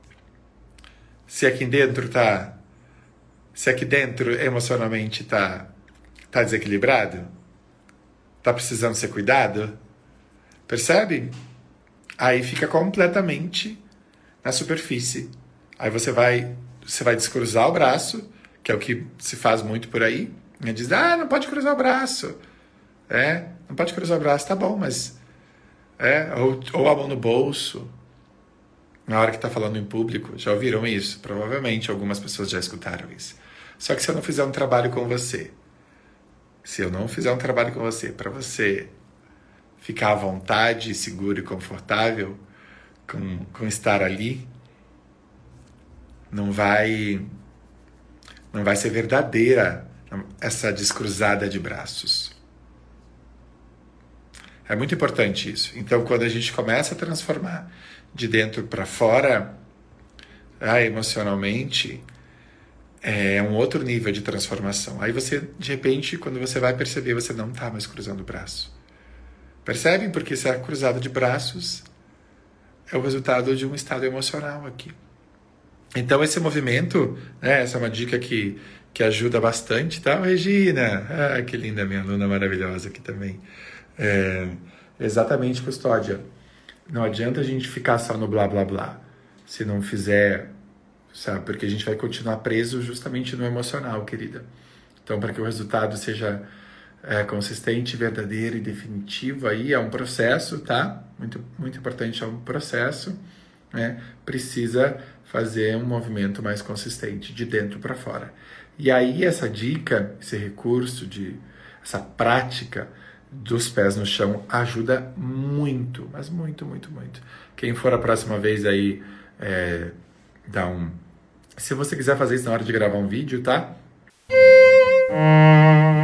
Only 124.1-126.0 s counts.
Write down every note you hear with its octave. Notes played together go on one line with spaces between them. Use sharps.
C5
D#3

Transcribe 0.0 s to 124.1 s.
Se aqui dentro tá. Se aqui dentro emocionalmente tá, tá desequilibrado, tá precisando ser cuidado, percebe? Aí fica completamente na superfície. Aí você vai, você vai descruzar o braço, que é o que se faz muito por aí. E diz, ah, não pode cruzar o braço. É, não pode cruzar o braço, tá bom, mas. É, ou, ou a mão no bolso, na hora que está falando em público. Já ouviram isso? Provavelmente algumas pessoas já escutaram isso. Só que se eu não fizer um trabalho com você, se eu não fizer um trabalho com você, para você ficar à vontade, seguro e confortável com, com estar ali, não vai não vai ser verdadeira essa descruzada de braços. É muito importante isso. Então, quando a gente começa a transformar de dentro para fora, ah, emocionalmente, é um outro nível de transformação. Aí você, de repente, quando você vai perceber, você não está mais cruzando o braço. Percebem? Porque esse cruzado de braços é o resultado de um estado emocional aqui. Então, esse movimento, né, essa é uma dica que, que ajuda bastante, tá? Regina, ah, que linda minha aluna maravilhosa aqui também. É, exatamente, custódia. Não adianta a gente ficar só no blá blá blá. Se não fizer, sabe? Porque a gente vai continuar preso justamente no emocional, querida. Então, para que o resultado seja é, consistente, verdadeiro e definitivo, aí é um processo, tá? Muito, muito importante, é um processo. Né? Precisa fazer um movimento mais consistente de dentro para fora. E aí essa dica, esse recurso de essa prática dos pés no chão ajuda muito, mas muito, muito, muito. Quem for a próxima vez aí, é, dá um. Se você quiser fazer isso na hora de gravar um vídeo, tá?